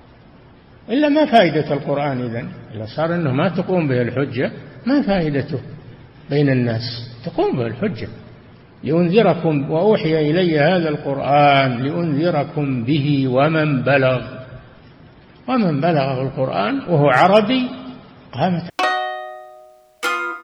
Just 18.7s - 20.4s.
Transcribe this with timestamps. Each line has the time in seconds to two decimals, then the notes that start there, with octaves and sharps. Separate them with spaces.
18.79 F#4 D#5
20.03 B3 F4 D#6